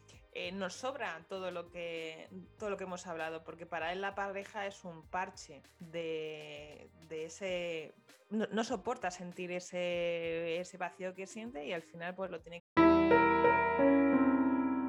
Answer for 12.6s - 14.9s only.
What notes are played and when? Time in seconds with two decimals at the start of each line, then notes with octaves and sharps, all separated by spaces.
12.77 E2 E3 G3 E4
13.11 A#4
13.44 A#4
13.79 C#4
14.13 C4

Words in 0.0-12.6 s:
eh, nos sobra todo lo, que, todo lo que hemos hablado, porque para él la pareja es un parche de, de ese... No, no soporta sentir ese, ese vacío que siente y al final pues lo tiene